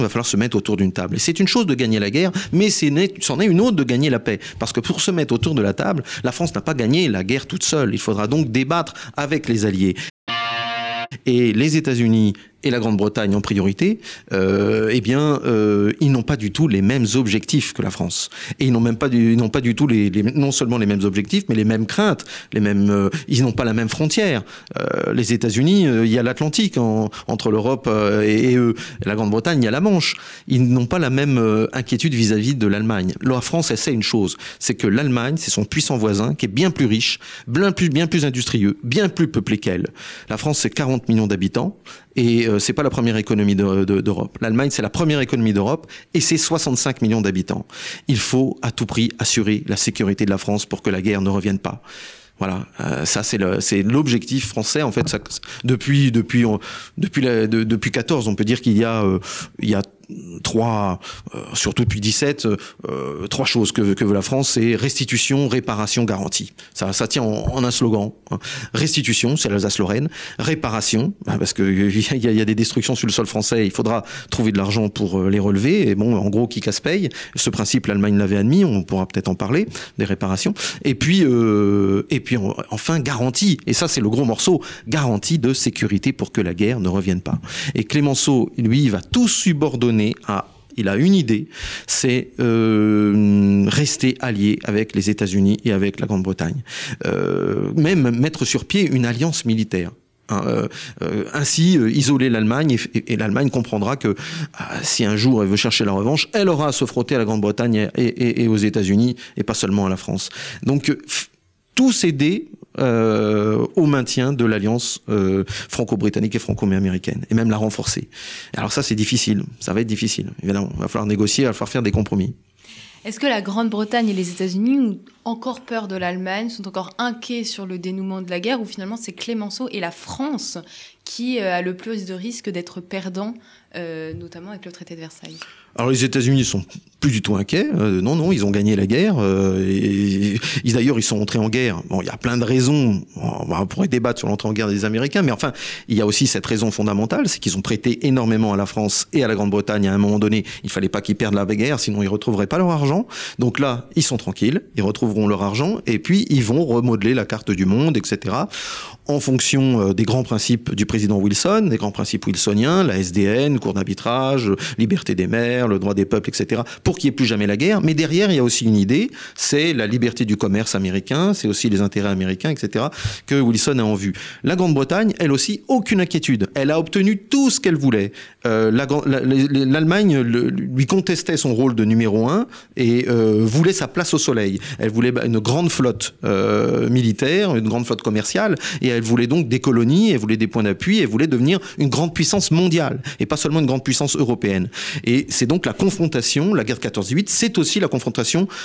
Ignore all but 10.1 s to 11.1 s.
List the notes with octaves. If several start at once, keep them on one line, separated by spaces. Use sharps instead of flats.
F4 D5